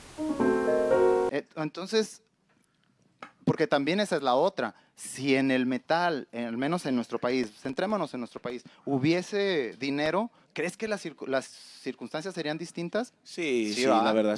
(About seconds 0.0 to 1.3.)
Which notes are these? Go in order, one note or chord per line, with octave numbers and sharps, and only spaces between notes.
D#4
C#4
A3 C4 F#4
A#4 D#5
F#4 A#4 C5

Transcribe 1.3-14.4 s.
eh, entonces, porque también esa es la otra. Si en el metal, al menos en nuestro país, centrémonos en nuestro país, hubiese dinero, ¿crees que las, circu- las circunstancias serían distintas? sí, sí, ¿verdad? la verdad